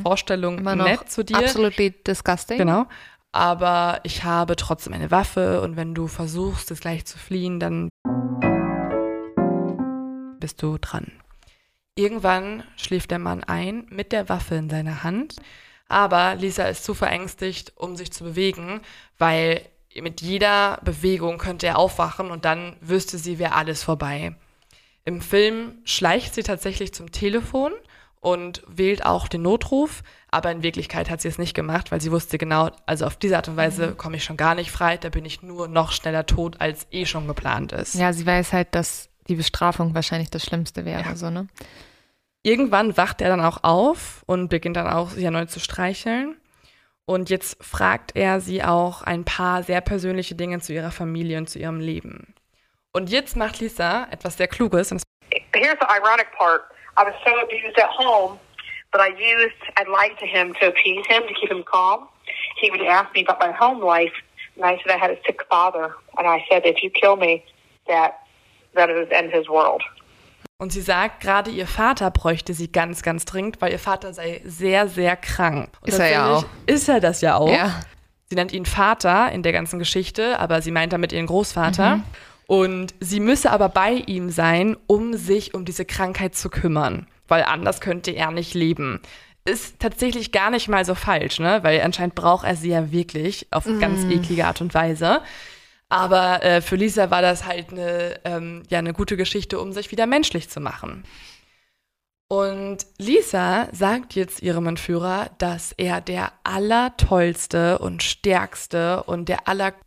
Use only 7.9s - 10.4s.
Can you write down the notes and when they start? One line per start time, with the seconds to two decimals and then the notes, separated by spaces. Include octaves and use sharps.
8.05 B2 B3 C4
8.42 A1 F#3 C#4 E4 B6 D#7
8.90 E4 A4 C#5
9.37 F3 G3 B3 C#4 F4
9.79 C4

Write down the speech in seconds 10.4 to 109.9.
bist du dran. Irgendwann schläft der Mann ein mit der Waffe in seiner Hand. Aber Lisa ist zu verängstigt, um sich zu bewegen, weil mit jeder Bewegung könnte er aufwachen und dann wüsste sie, wäre alles vorbei. Im Film schleicht sie tatsächlich zum Telefon und wählt auch den Notruf, aber in Wirklichkeit hat sie es nicht gemacht, weil sie wusste genau, also auf diese Art und Weise mhm. komme ich schon gar nicht frei, da bin ich nur noch schneller tot, als eh schon geplant ist. Ja, sie weiß halt, dass die Bestrafung wahrscheinlich das Schlimmste wäre, ja. so, ne? Irgendwann wacht er dann auch auf und beginnt dann auch, sie erneut zu streicheln. Und jetzt fragt er sie auch ein paar sehr persönliche Dinge zu ihrer Familie und zu ihrem Leben. Und jetzt macht Lisa etwas sehr Kluges. Here's the ironic part. I was so abused at home, but I used, I lied to him to appease him, to keep him calm. He would ask me about my home life, and I said I had a sick father. And I said, if you kill me, that, that is end his world. Und sie sagt, gerade ihr Vater bräuchte sie ganz, ganz dringend, weil ihr Vater sei sehr, sehr krank. Und ist er ja auch. Ist er das ja auch. Ja. Sie nennt ihn Vater in der ganzen Geschichte, aber sie meint damit ihren Großvater. Mhm. Und sie müsse aber bei ihm sein, um sich um diese Krankheit zu kümmern, weil anders könnte er nicht leben. Ist tatsächlich gar nicht mal so falsch, ne? Weil anscheinend braucht er sie ja wirklich auf mm. ganz eklige Art und Weise. Aber äh, für Lisa war das halt eine, ähm, ja, eine gute Geschichte, um sich wieder menschlich zu machen. Und Lisa sagt jetzt ihrem Entführer, dass er der allertollste und stärkste und der aller